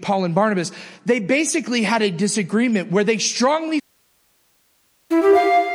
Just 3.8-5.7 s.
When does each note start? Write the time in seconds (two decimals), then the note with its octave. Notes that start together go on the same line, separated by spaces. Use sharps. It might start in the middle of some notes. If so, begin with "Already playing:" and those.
5.11 E4
5.22 G4
5.34 F5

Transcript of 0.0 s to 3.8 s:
Paul and Barnabas, they basically had a disagreement where they strongly